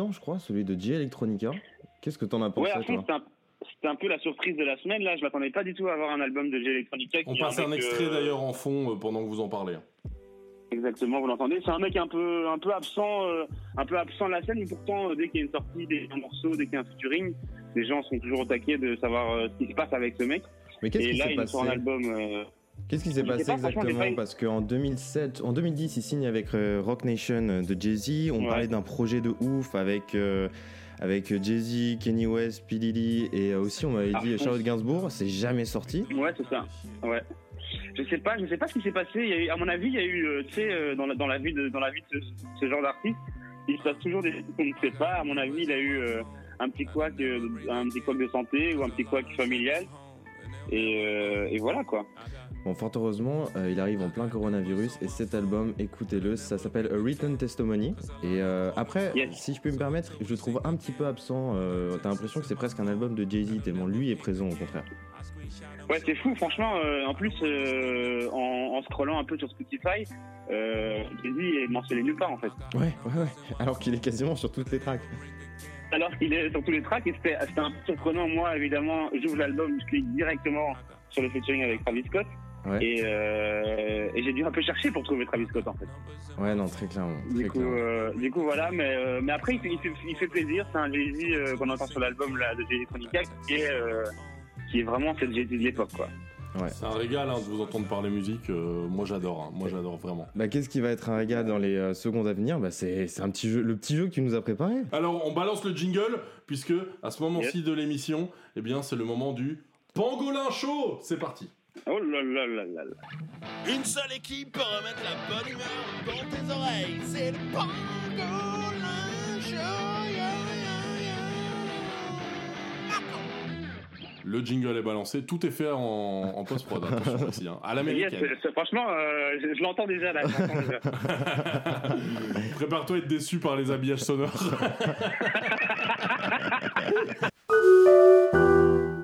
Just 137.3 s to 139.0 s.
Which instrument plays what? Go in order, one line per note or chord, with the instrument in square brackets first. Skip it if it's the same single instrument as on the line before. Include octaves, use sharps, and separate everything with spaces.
[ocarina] A4 [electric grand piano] D#6 F#6
[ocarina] F#4
[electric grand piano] D5 E5
[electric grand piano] E2 G4 F#6 [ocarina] F4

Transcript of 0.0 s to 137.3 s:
ans, je crois, celui de J Electronica. Qu'est-ce que t'en as pensé c'était un, peu la surprise de la semaine. Là, je m'attendais pas du tout à avoir un album de G Electronica. On passe un extrait euh, d'ailleurs en fond euh, pendant que vous en parlez. Exactement, vous l'entendez? C'est un mec un peu, un peu absent, euh, un peu absent de la scène, mais pourtant, euh, dès qu'il y a une sortie, des un morceau, dès qu'il y a un featuring, les gens sont toujours au taquet de savoir euh, ce qui se passe avec ce mec. Mais qu'est-ce qui s'est un passé album. euh, Qu'est-ce qui s'est passé pas, exactement Parce qu'en 2007, en 2010, il signe avec euh, Rock Nation de Jay-Z. On Ouais. parlait d'un projet de ouf avec euh, avec Jay-Z, Kenny West, P Diddy et aussi on m'avait Ah, dit Charlotte Gainsbourg. C'est jamais sorti. Ouais, c'est ça. Ouais. Je sais pas, je sais pas ce qui s'est passé. Il y a eu, à mon avis, il y a eu, tu sais, dans la, dans la vie de, dans la vie de ce, ce genre d'artiste, il se passe toujours des trucs qu'on ne sait pas. À mon avis, il a eu euh, un petit couac, euh, un petit couac de santé ou un petit couac familial. Et, euh, et voilà quoi. Bon, fort heureusement, euh, il arrive en plein coronavirus et cet album, écoutez-le, ça s'appelle A Written Testimony. Et euh, après, Yes. si je peux me permettre, je le trouve un petit peu absent. T'as l'impression que c'est presque un album de Jay-Z tellement lui est présent au contraire. Ouais, c'est fou, franchement. en plus, en, en scrollant un peu sur Spotify, Jay-Z est mentionné nulle part en fait. Ouais, ouais, ouais. Alors qu'il est quasiment sur toutes les tracks. Alors qu'il est sur tous les tracks et c'était un peu surprenant. Moi, évidemment, j'ouvre l'album, je clique directement sur le featuring avec Travis Scott. Ouais. Et, euh, et j'ai dû un peu chercher pour trouver Travis Scott en fait. Ouais, non, très clairement. Très Du coup, euh, du coup voilà, mais, euh, mais après il fait, il fait, il fait plaisir. C'est un Jay-Z euh, qu'on entend sur l'album de Jay-Z qui est, euh, qui est vraiment cette Jay-Z de l'époque quoi. C'est un régal hein, de vous entendre parler musique. euh, moi j'adore, hein, moi j'adore vraiment. Bah, qu'est-ce qui va être un régal dans les euh, secondes à venir? Bah, c'est c'est un petit jeu, le petit jeu que tu nous as préparé. Alors on balance le jingle puisque à ce moment-ci de l'émission, eh bien c'est le moment du pangolin chaud. C'est parti. Oh là là là là là. Une seule équipe peut remettre la bonne humeur dans tes oreilles. C'est le Pangolin Show. Yeah, Le jingle est balancé, tout est fait en, en post-prod. Attention ici, hein, à l'américaine. franchement, euh, je, je l'entends déjà là. Prépare-toi à être déçu par les habillages sonores.